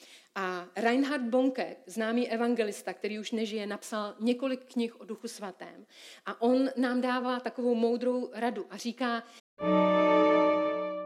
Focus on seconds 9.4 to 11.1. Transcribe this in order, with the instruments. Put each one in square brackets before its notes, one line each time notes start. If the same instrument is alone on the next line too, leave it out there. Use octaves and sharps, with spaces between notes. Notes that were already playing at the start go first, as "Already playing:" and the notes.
[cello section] F#3 D#4 A4 [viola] D5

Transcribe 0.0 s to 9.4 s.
A Reinhard Bonke, známý evangelista, který už nežije, napsal několik knih o Duchu Svatém. A on nám dává takovou moudrou radu a říká,